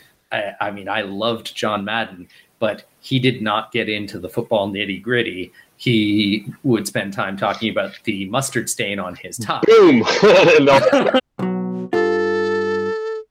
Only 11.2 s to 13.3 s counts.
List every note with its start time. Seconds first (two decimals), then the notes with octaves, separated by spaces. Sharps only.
11.39 B1 F#3
11.93 G2 F4 A4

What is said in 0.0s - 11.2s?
I, I mean, I loved John Madden, but he did not get into the football nitty gritty. He would spend time talking about the mustard stain on his top. Boom! no,